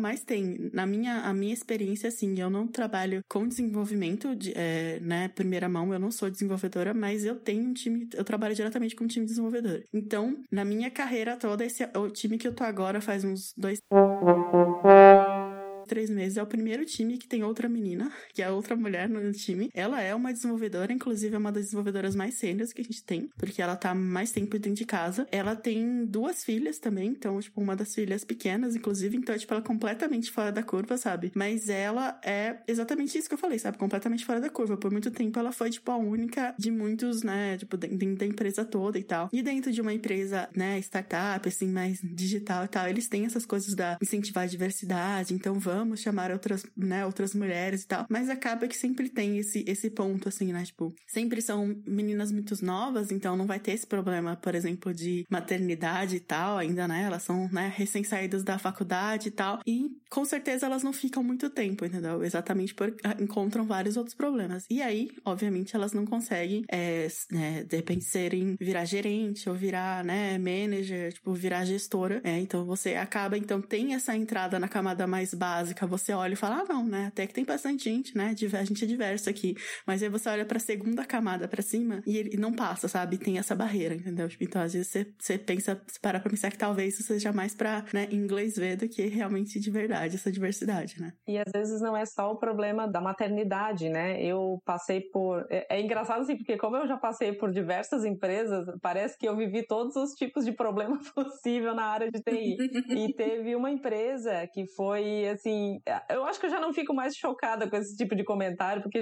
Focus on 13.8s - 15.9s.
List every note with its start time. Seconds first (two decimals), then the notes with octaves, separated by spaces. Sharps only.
13.92 G3
14.23 F3
14.53 F3
14.84 G3